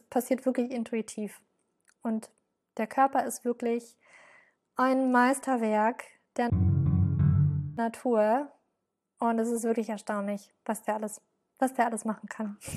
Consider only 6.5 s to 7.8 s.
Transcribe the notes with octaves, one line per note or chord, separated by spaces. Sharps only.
F#2 E3
C#3
F#2
C#3
F#2 D3
D3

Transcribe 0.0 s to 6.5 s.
passiert wirklich intuitiv. Und der Körper ist wirklich ein Meisterwerk der